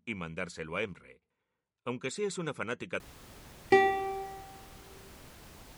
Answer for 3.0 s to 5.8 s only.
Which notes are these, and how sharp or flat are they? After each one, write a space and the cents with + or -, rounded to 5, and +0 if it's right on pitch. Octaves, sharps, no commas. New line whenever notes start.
G4 -15